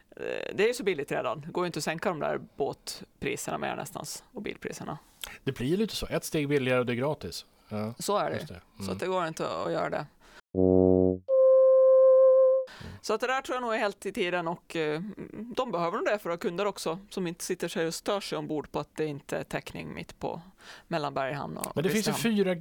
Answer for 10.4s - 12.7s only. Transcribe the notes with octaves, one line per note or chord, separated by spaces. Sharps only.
F#2
C5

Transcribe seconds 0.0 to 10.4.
det är ju så billigt redan. Det går ju inte att sänka de där båtpriserna mer nästans, och bilpriserna. Det blir lite så. Ett steg billigare och det är gratis. Ja, Så är det. det. Så Mm. att det går inte att göra det.